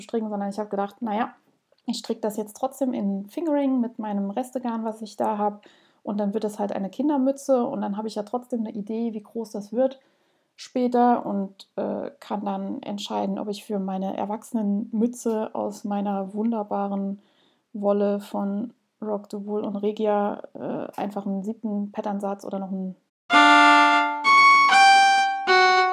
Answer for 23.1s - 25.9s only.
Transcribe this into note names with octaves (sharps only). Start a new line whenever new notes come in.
D4 F5
C#6
G5
F#4